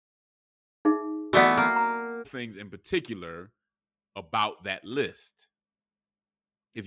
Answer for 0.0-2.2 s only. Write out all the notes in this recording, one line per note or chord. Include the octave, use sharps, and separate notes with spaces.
D#4 G#4 E5
E3 A3 B3 F#4 D5 D#5
A#3
A#5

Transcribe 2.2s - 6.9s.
things in particular about that list. If